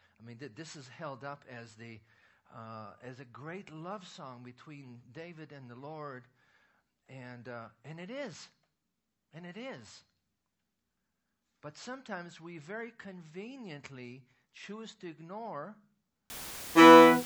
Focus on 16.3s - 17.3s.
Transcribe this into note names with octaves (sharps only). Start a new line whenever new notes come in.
E3 B3 E4 B4